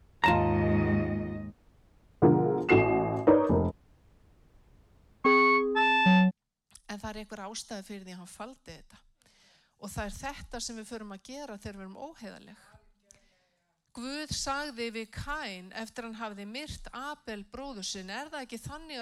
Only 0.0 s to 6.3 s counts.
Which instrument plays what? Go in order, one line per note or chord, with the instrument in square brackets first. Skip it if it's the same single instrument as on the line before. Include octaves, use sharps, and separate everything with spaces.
[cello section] D#2 G#2 D#5 [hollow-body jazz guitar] F4 A5 A#5
[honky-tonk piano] B2 D3 F3 G#3 F4 A#4
A1 F#4 A4 C7 E7
D#4 A#4 B4 C#5 D5
F1 A#4
[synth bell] C4 G#4 [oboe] C#6
[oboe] A5
[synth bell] F#3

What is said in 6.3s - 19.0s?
En það er einhver ástæði fyrir því að hann faldi þetta. Og það er þetta sem við förum að gera þegar við erum óheðaleg. Guð sagði við Kain eftir hann hafði myrt Abel bróður sin, er það ekki þannig